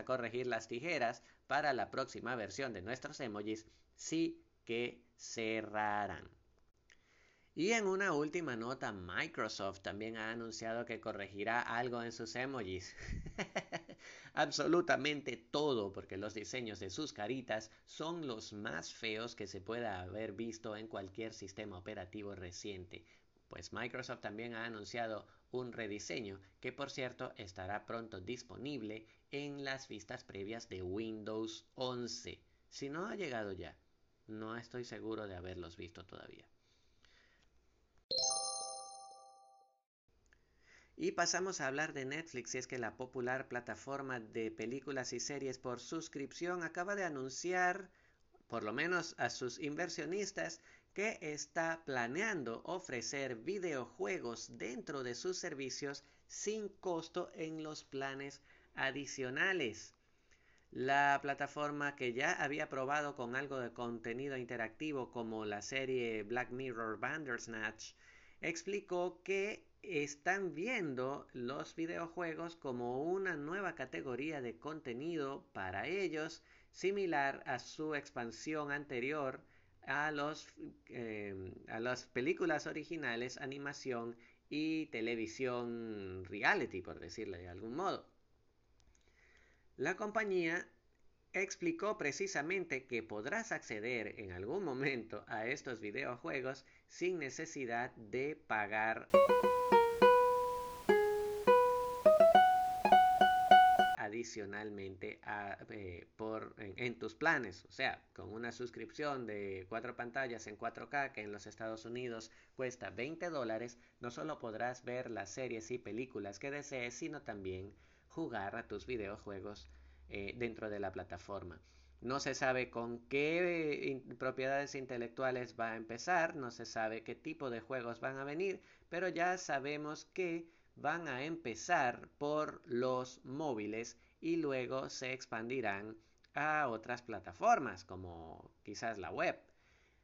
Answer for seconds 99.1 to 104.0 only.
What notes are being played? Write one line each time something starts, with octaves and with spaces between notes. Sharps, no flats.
C#5
B4
B4
A#4
B4
G#4
B4
D#5
E5
F#5
G#5
F#5
F#5
F#5
F#5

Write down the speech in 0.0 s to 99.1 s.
a corregir las tijeras para la próxima versión de nuestros emojis, sí que cerrarán. Y en una última nota, Microsoft también ha anunciado que corregirá algo en sus emojis. Absolutamente todo, porque los diseños de sus caritas son los más feos que se pueda haber visto en cualquier sistema operativo reciente. Pues Microsoft también ha anunciado un rediseño que por cierto estará pronto disponible en las vistas previas de Windows 11. Si no ha llegado ya, no estoy seguro de haberlos visto todavía. Y pasamos a hablar de Netflix, y es que la popular plataforma de películas y series por suscripción acaba de anunciar, por lo menos a sus inversionistas, que está planeando ofrecer videojuegos dentro de sus servicios sin costo en los planes adicionales. La plataforma que ya había probado con algo de contenido interactivo como la serie Black Mirror Bandersnatch explicó que están viendo los videojuegos como una nueva categoría de contenido para ellos, similar a su expansión anterior a, los, eh, a las películas originales, animación y televisión reality, por decirlo de algún modo. La compañía explicó precisamente que podrás acceder en algún momento a estos videojuegos sin necesidad de pagar